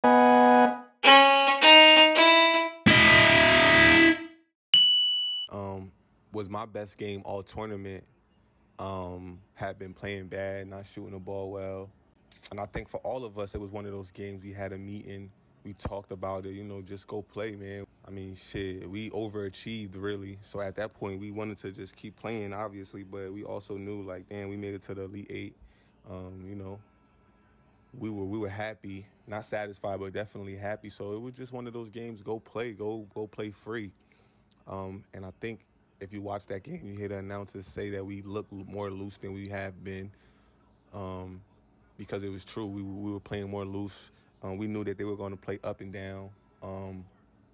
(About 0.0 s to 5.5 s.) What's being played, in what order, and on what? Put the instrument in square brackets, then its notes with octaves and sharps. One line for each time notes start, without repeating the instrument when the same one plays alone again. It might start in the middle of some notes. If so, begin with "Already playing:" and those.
[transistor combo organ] B3 B4 D#5 F#5 G#5
[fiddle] C#4
D#4
E4
[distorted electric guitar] E4 D#5
[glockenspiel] F#7